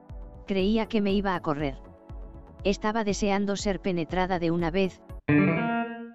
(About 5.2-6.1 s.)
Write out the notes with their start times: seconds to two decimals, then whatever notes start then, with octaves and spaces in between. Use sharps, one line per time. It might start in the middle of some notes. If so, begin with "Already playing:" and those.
5.29 D3
5.38 G3
5.48 E3
5.57 A#3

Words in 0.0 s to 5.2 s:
Creía que me iba a correr. Estaba deseando ser penetrada de una vez,